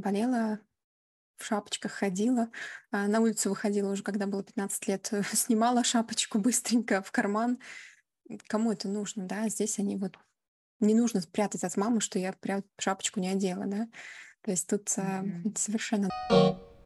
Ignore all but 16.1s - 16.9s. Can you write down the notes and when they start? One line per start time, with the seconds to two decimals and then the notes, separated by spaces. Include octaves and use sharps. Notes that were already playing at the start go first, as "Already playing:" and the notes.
Already playing: D#5 F#5
16.30 D#3 F#3 A#3